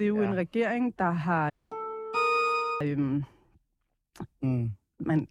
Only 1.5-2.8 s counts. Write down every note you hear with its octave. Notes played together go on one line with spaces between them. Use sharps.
A4
A#4 D#6